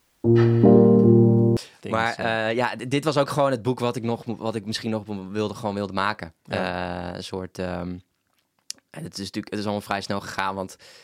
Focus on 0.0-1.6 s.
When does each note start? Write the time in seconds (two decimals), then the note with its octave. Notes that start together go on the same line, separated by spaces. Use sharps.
0.24 A#2
0.63 G3 A#3 F4
1.03 A#2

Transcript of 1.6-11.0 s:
Things, maar ja. eh, ja, dit was ook gewoon het boek wat ik nog, wat ik misschien nog wilde, gewoon wilde maken. Eh, een soort. en het is natuurlijk, het is allemaal vrij snel gegaan, want